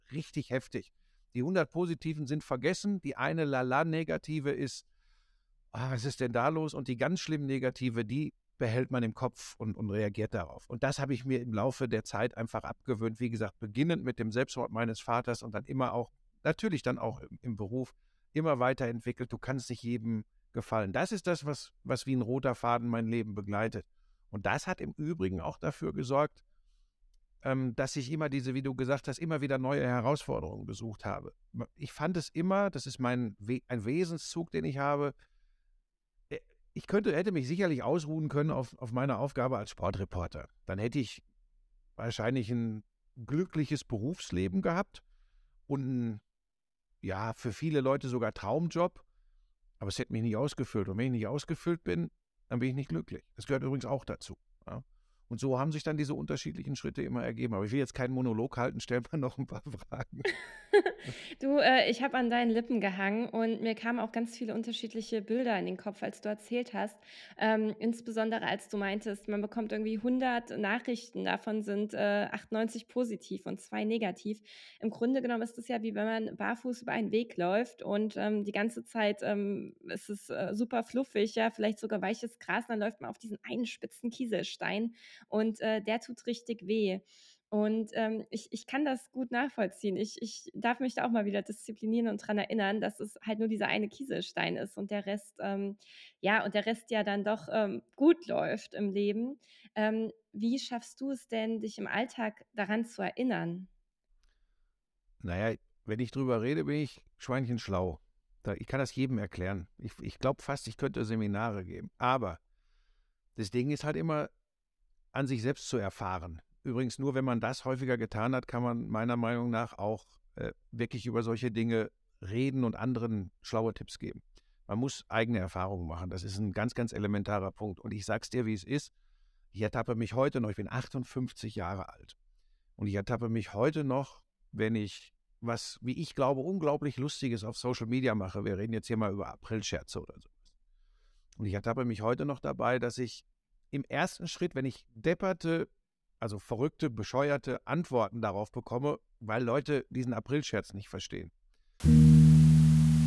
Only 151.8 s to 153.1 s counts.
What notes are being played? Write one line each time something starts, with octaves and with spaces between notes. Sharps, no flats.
D#2 D#3 A#3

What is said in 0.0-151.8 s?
richtig heftig. Die 100 Positiven sind vergessen. Die eine Lala-Negative ist, ah, was ist denn da los? Und die ganz schlimm Negative, die behält man im Kopf und, und reagiert darauf. Und das habe ich mir im Laufe der Zeit einfach abgewöhnt. Wie gesagt, beginnend mit dem Selbstmord meines Vaters und dann immer auch, natürlich dann auch im, im Beruf, immer weiterentwickelt. Du kannst nicht jedem gefallen. Das ist das, was, was wie ein roter Faden mein Leben begleitet. Und das hat im Übrigen auch dafür gesorgt, ähm, dass ich immer diese, wie du gesagt hast, immer wieder neue Herausforderungen gesucht habe. Ich fand es immer, das ist mein We ein Wesenszug, den ich habe. Äh, ich könnte, hätte mich sicherlich ausruhen können auf, auf meiner Aufgabe als Sportreporter. Dann hätte ich wahrscheinlich ein glückliches Berufsleben gehabt und ja, für viele Leute sogar Traumjob. Aber es hätte mich nicht ausgefüllt. Und wenn ich nicht ausgefüllt bin, dann bin ich nicht glücklich. Das gehört übrigens auch dazu. Ja. Und so haben sich dann diese unterschiedlichen Schritte immer ergeben. Aber ich will jetzt keinen Monolog halten, stell mal noch ein paar Fragen. du, äh, ich habe an deinen Lippen gehangen und mir kamen auch ganz viele unterschiedliche Bilder in den Kopf, als du erzählt hast. Ähm, insbesondere als du meintest, man bekommt irgendwie 100 Nachrichten, davon sind äh, 98 positiv und zwei negativ. Im Grunde genommen ist es ja wie wenn man barfuß über einen Weg läuft und ähm, die ganze Zeit ähm, ist es äh, super fluffig, ja, vielleicht sogar weiches Gras, dann läuft man auf diesen einen spitzen Kieselstein und äh, der tut richtig weh. Und ähm, ich, ich kann das gut nachvollziehen. Ich, ich darf mich da auch mal wieder disziplinieren und daran erinnern, dass es halt nur dieser eine Kieselstein ist und der Rest, ähm, ja, und der Rest ja dann doch ähm, gut läuft im Leben. Ähm, wie schaffst du es denn, dich im Alltag daran zu erinnern? Naja, wenn ich drüber rede, bin ich Schweinchen schlau. Ich kann das jedem erklären. Ich, ich glaube fast, ich könnte Seminare geben. Aber das Ding ist halt immer, an sich selbst zu erfahren. Übrigens, nur wenn man das häufiger getan hat, kann man meiner Meinung nach auch äh, wirklich über solche Dinge reden und anderen schlaue Tipps geben. Man muss eigene Erfahrungen machen. Das ist ein ganz, ganz elementarer Punkt. Und ich sag's dir, wie es ist. Ich ertappe mich heute noch, ich bin 58 Jahre alt. Und ich ertappe mich heute noch, wenn ich was, wie ich glaube, unglaublich Lustiges auf Social Media mache. Wir reden jetzt hier mal über Aprilscherze oder sowas. Und ich ertappe mich heute noch dabei, dass ich im ersten Schritt, wenn ich depperte, also verrückte, bescheuerte Antworten darauf bekomme, weil Leute diesen Aprilscherz nicht verstehen,